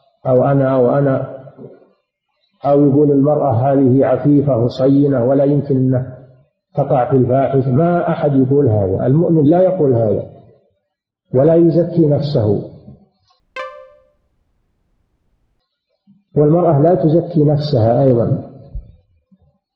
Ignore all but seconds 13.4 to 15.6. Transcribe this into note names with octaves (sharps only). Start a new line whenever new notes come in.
C5 D5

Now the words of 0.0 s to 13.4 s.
أو أنا أو أنا أو يقول المرأة هذه عفيفة وصينة ولا يمكن أن تقع في الفاحشة ما أحد يقول هذا. المؤمن لا يقول هذا. ولا يزكي نفسه.